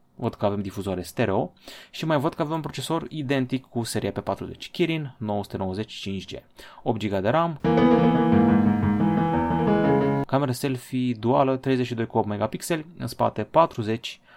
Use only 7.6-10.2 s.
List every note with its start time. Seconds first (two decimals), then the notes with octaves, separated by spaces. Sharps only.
7.64 E3 A#3
7.77 E3 B3
7.91 A#3
7.98 E3
8.03 B3
8.15 E3 A#3
8.32 G#2 A#3
8.48 G#2
8.66 G#2
8.82 G#2
9.00 E3
9.17 E3
9.33 E2
9.50 E3
9.59 A#3
9.67 E3 G#3
9.84 C#3
9.89 G#3
10.01 C#3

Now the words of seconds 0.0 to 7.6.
Văd că avem difuzoare stereo și mai văd că avem un procesor identic cu seria P40 Kirin 990 5G. 8 GB de RAM,